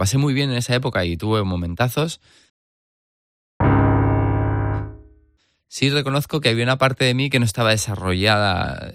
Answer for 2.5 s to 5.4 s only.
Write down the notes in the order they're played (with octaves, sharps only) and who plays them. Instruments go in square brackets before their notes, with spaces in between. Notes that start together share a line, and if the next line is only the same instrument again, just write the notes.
[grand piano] G#1 C#2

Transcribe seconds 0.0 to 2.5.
pasé muy bien en esa época y tuve momentazos,